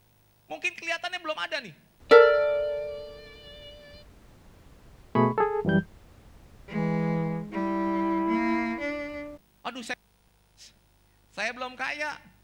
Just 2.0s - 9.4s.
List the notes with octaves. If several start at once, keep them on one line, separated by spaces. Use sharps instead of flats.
A4 A#4 D5 E5
B2 A3 G#4 B5 C#6
G#4 A4
F#2 E3 G3 G6
E3 G#3
G3 E4
A#3
D4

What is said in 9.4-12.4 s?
Aduh saya, saya belum kaya,